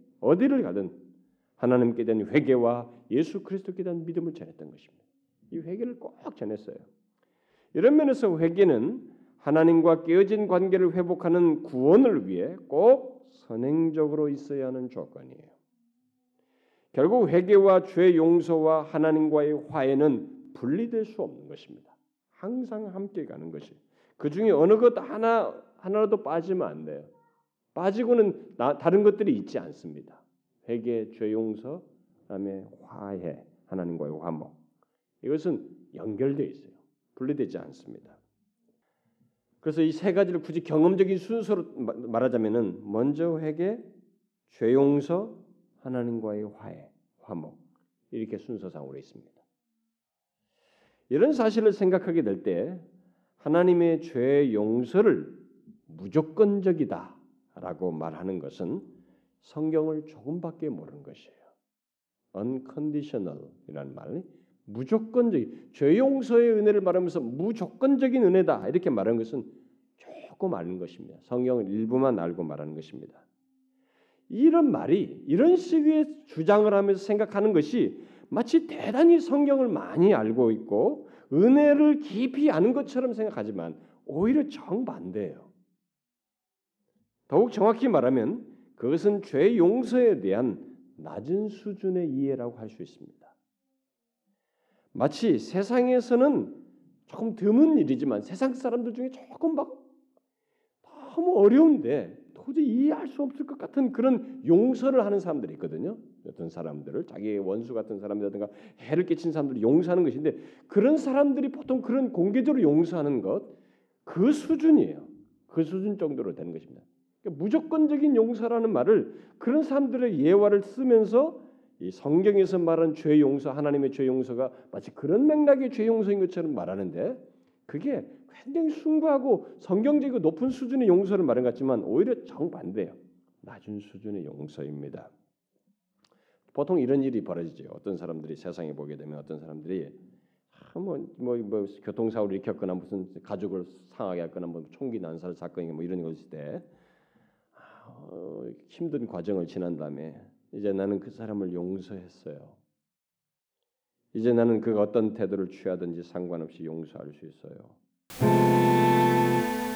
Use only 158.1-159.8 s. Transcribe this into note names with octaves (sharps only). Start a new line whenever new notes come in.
C3 F3 G#3 A3 B3